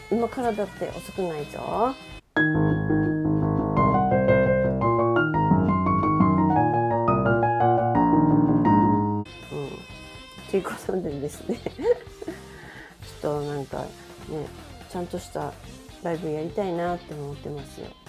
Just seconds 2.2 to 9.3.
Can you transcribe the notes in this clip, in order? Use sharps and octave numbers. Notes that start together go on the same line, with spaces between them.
D#3 G#6
G#1
G#1
D#3
D#3
G#1
G#1
G#1
C2 C6
C2 F#5
C2 C5
C2 C5
C2 C5
C2
A#2 C6
A#2 C#6
D#3 F6
G#1 A#5
F#2
F#2 C6
G#1 C#6
D#3 C#6
F#2 C6
D#3 A#5
F#5
A#2 G#5
A#2 G#5
A#2 A#5
C2 D#6
A#2 F6
A#2 G#5
A#2 F#5
A#2 F#5
A#1 A#5
D#3
A#1
A#1
G#2 A#5
G#2